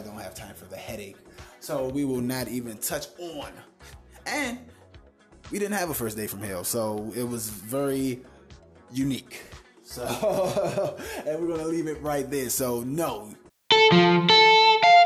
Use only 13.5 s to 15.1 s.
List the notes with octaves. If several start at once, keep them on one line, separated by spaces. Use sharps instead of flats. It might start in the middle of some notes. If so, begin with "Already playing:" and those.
A4
F3
A4
F5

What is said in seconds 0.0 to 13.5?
I don't have time for the headache. So we will not even touch on. And we didn't have a first day from hell, so it was very unique. So, and we're gonna leave it right there. So, no,